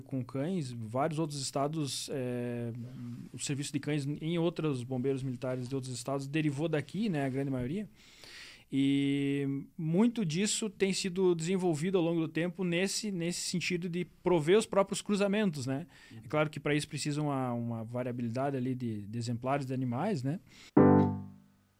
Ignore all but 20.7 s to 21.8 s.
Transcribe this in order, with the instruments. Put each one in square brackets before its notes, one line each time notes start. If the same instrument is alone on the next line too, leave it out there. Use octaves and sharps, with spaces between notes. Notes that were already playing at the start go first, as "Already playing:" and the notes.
[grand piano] G2 D3 G3 B3